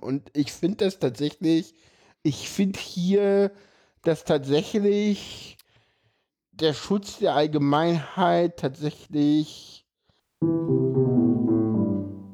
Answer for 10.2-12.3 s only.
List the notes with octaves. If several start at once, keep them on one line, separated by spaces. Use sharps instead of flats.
E3
C3
C3
B2
A2
B2
A2
G2